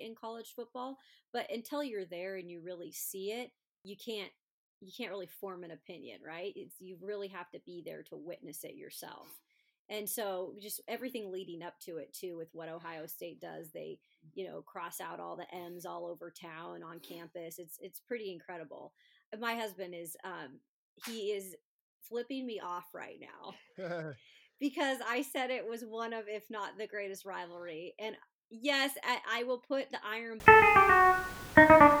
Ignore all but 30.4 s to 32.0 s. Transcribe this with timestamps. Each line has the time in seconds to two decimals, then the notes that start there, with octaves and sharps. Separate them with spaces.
30.48 A4
30.62 G#4
30.76 G4
30.89 F#4
31.57 D#4
31.70 D#4
31.81 D4